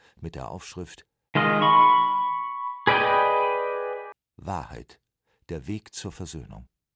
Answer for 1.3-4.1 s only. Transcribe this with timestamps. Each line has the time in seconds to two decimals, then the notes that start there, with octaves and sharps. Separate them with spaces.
1.35 D#3 G#3 F4 D#5
1.62 B5 C#6
2.87 G#4 B4 D5 D#5 G5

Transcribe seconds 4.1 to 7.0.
Wahrheit, der Weg zur Versöhnung.